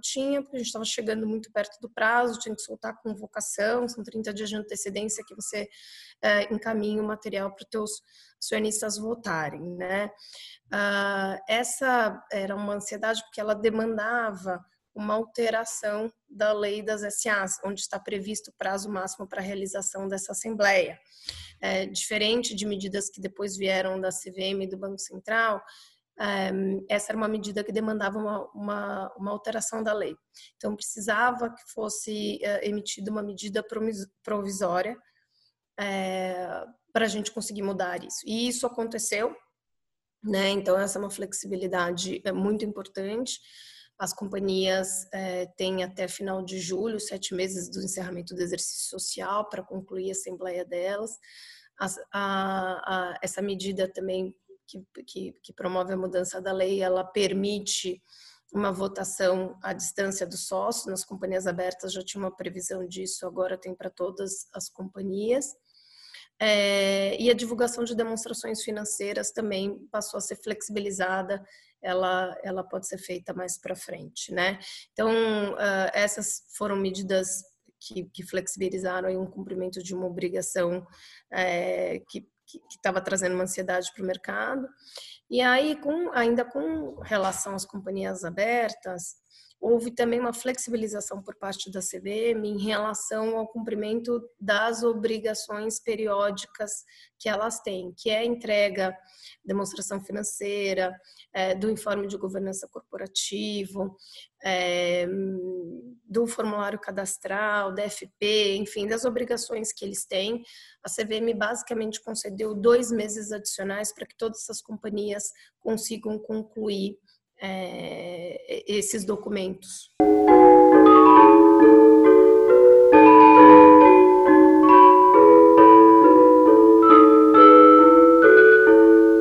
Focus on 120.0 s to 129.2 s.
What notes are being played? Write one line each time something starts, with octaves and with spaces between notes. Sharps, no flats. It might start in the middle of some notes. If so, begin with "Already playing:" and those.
Already playing: D#4 G#4 C#5 F#5
D#4 F#4 B4 G#5
D#4 F#4 A4 C#5
D#6
C#6
B5
E4 G#4 C#5 A5
D#4 A4 C#5
F#4 A4 C#5
F#4 B4
D#4 A4 C#5 A5
B5
A5
D#4 G#4 B4 B5
A5
F#4 C#5 A5
D#4 F#4 C#5
C#6
F#4 C#5 B5
E4 G#4 B4
E4 A4 C#5 B5
D#4 F#4 B4
E4 A4 C#5
E6
D#4 A4 C#5 D#6
D#4 G#4 B4 E6
E4 B4
F#4 A4 C#5 F#6
F#6
F#6
E4 A4 C#5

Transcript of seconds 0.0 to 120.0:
tinha, porque a gente estava chegando muito perto do prazo, tinha que soltar a convocação, são 30 dias de antecedência que você é, encaminha o material para os teus acionistas votarem, né? Ah, essa era uma ansiedade porque ela demandava uma alteração da lei das SAs, onde está previsto o prazo máximo para a realização dessa assembleia. É, diferente de medidas que depois vieram da CVM e do Banco Central, é, essa era uma medida que demandava uma, uma, uma, alteração da lei. Então, precisava que fosse é, emitida uma medida provisória é, para a gente conseguir mudar isso. E isso aconteceu, né? Então, essa é uma flexibilidade é, muito importante. As companhias é, têm até final de julho, sete meses do encerramento do exercício social, para concluir a assembleia delas. As, a, a, essa medida também que, que, que, promove a mudança da lei, ela permite uma votação à distância do sócio. Nas companhias abertas já tinha uma previsão disso, agora tem para todas as companhias. É, e a divulgação de demonstrações financeiras também passou a ser flexibilizada, ela, ela pode ser feita mais para frente, né? Então, uh, essas foram medidas que, que flexibilizaram um cumprimento de uma obrigação é, que estava trazendo uma ansiedade para o mercado. E aí, com, ainda com relação às companhias abertas, houve também uma flexibilização por parte da CVM em relação ao cumprimento das obrigações periódicas que elas têm, que é entrega, demonstração financeira, é, do informe de governança corporativo, é, do formulário cadastral, da FP, enfim, das obrigações que eles têm. A CVM basicamente concedeu dois meses adicionais para que todas essas companhias consigam concluir é, esses documentos.